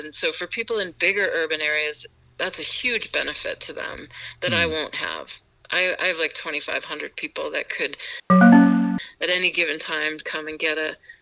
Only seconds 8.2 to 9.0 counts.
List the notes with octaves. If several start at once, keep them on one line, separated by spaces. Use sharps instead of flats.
F#3
A#3
C#4